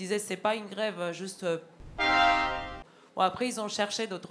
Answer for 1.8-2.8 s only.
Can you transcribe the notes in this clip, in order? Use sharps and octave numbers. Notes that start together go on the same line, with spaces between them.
C4 D#4 G4 F5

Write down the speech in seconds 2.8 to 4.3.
Après, ils ont cherché d'autres